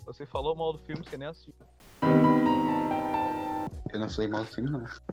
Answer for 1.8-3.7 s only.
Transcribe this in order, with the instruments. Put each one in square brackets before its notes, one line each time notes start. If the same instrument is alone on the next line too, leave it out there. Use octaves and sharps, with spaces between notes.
[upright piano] C3 D#3 G3 B3 B5
B5
A#5
A5
G5
A5